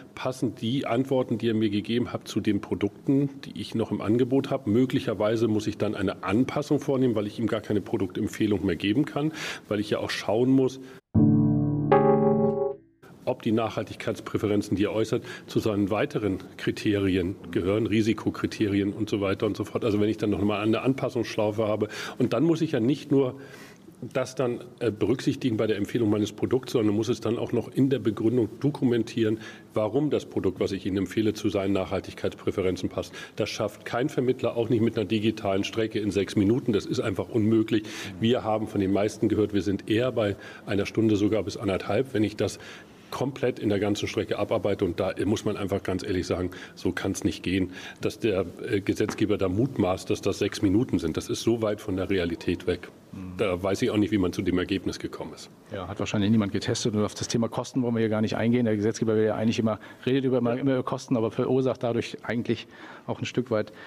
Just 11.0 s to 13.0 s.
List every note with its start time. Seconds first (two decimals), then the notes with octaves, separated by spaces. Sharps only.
11.15 A1 D3
11.92 G4 G#4 C#5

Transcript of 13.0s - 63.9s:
ob die Nachhaltigkeitspräferenzen, die er äußert, zu seinen weiteren Kriterien gehören, Risikokriterien und so weiter und so fort. Also wenn ich dann noch mal eine Anpassungsschlaufe habe und dann muss ich ja nicht nur das dann äh, berücksichtigen bei der Empfehlung meines Produkts, sondern muss es dann auch noch in der Begründung dokumentieren, warum das Produkt, was ich Ihnen empfehle, zu seinen Nachhaltigkeitspräferenzen passt. Das schafft kein Vermittler, auch nicht mit einer digitalen Strecke in sechs Minuten. Das ist einfach unmöglich. Wir haben von den meisten gehört, wir sind eher bei einer Stunde sogar bis anderthalb. Wenn ich das komplett in der ganzen Strecke abarbeite. Und da muss man einfach ganz ehrlich sagen, so kann es nicht gehen, dass der äh, Gesetzgeber da mutmaßt, dass das sechs Minuten sind. Das ist so weit von der Realität weg. Da weiß ich auch nicht, wie man zu dem Ergebnis gekommen ist. Ja, hat wahrscheinlich niemand getestet und auf das Thema Kosten wollen wir hier gar nicht eingehen. Der Gesetzgeber will ja eigentlich immer, redet über, immer über Kosten, aber verursacht dadurch eigentlich auch ein Stück weit